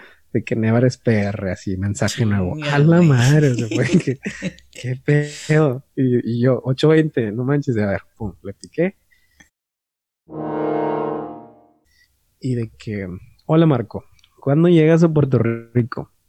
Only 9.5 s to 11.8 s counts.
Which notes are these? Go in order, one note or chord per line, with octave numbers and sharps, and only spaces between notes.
D2 A#2 D#3